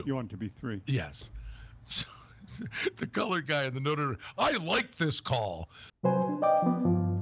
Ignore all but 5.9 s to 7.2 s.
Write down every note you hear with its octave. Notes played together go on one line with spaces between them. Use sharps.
C3 F#3 B4 C5 G#5
D4
D5 D#5 G5 D6
F3 B3
G2 F3